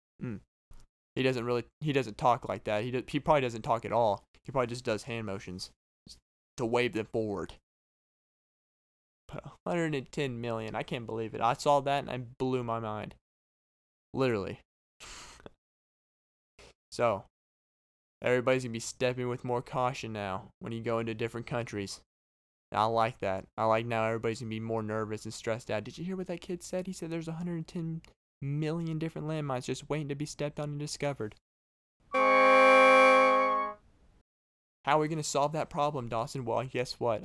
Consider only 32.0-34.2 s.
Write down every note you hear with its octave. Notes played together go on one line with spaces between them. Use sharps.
G#3 C4 C#6